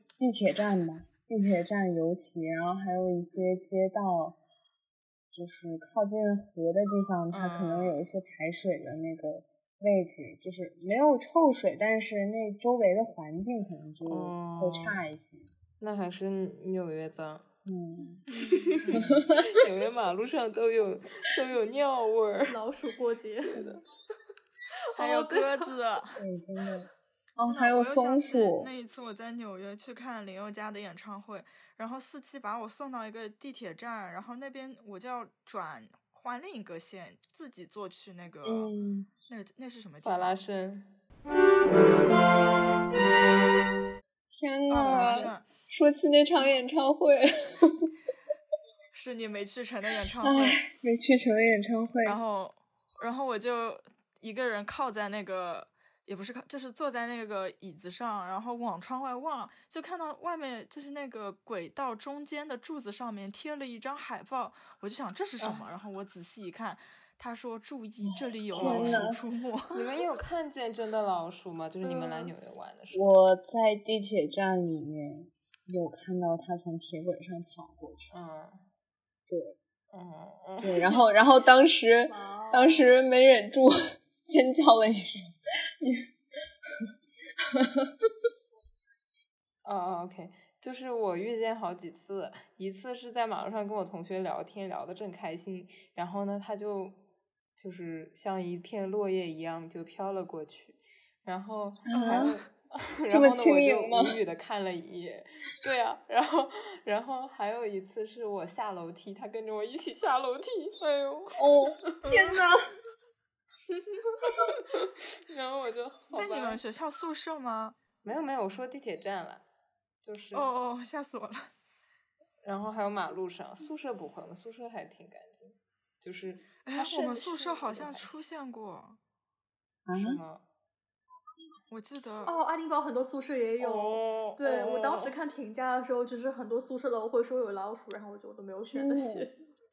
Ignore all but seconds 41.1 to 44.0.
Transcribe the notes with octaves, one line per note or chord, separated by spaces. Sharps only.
D4 F#4 G4
D3 E3 F#3 G3
F3 A3 F5 C6
G3 B4 A#5 B5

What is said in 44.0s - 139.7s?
天呐！盛说起那场演唱会，是你没去成的演唱会。唉，没去成演唱会。然后，然后我就一个人靠在那个，也不是靠，就是坐在那个椅子上，然后往窗外望，就看到外面就是那个轨道中间的柱子上面贴了一张海报，我就想这是什么？然后我仔细一看，他说注意，这里有老鼠出没。你们有看见真的老鼠吗？就是你们来嗯纽约玩的时候。我在地铁站里面有看到它从铁轨上跑过去。嗯，对嗯嗯，对，然后然后当时当时没忍住尖叫了一声，哦哦，OK，就是我遇见好几次，一次是在马路上跟我同学聊天，聊得正开心，然后呢，他就就是像一片落叶一样就飘了过去，然后还有。然 这么后呢，我就轻盈吗无语的看了一眼，对啊，然后，然后还有一次是我下楼梯，他跟着我一起下楼梯，哎呦，哦，天呐！然后我就在你们学校宿舍吗？没有没有，我说地铁站了，就是哦哦，吓死我了！然后还有马路上，宿舍不会，我们宿舍还挺干净，就是哎，我们宿舍好像出现过，啊，是吗？我记得哦，爱丁堡很多宿舍也有。哦对、我当哦时看评价的时候，就是很多宿舍楼会说有老鼠，然后我就我都没有选的真的是。